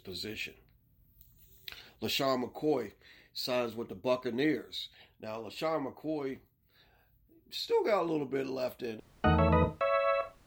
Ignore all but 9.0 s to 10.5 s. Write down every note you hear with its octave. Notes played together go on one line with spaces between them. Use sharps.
E2 D#3 A3 D#5 F#5
C#5 E5
B4 D#5
C#5 E5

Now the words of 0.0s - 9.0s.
position. LeSean McCoy signs with the Buccaneers. Now, LeSean McCoy still got a little bit left in